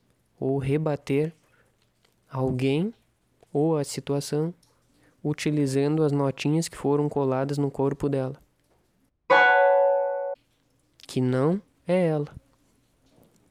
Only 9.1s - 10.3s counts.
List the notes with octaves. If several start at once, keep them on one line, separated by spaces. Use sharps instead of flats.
B4 C#5 F#5 G#5 A5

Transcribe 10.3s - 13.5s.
que não é ela.